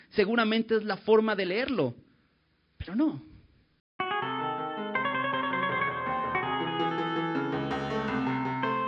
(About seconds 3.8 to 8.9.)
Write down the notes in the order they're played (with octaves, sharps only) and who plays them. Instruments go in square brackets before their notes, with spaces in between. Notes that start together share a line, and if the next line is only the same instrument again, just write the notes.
[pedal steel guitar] F#4
G#4
[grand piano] C3 [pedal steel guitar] A4
[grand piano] D#3
D#3
G#3
[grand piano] C3 [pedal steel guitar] C5
[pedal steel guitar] C#5
[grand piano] C3 [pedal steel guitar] C5
[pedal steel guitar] C#5
[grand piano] C3 [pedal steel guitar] C5
[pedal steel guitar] C#5
[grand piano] F#3 [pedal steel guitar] C5
[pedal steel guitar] C#5
[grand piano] E1 [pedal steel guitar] C5
[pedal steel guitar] C#5
[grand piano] E1 [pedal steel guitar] C5
[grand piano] D#2
E1
[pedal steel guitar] F#4
[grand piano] C3 [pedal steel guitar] G#4
[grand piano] E3
[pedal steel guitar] G#4
[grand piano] E3
[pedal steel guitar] A4
[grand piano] E3
E3
C#3
C#2
C#2
A3
C2
C3
C3
[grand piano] A3 [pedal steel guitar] C5